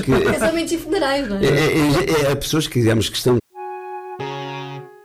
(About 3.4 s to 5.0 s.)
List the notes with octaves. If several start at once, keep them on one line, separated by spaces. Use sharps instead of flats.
F#4 G#5
C#3 C#4 G#4 A#5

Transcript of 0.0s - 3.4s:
que. Casamentos e funerais, não É, é? é, é, há pessoas que, digamos, que estão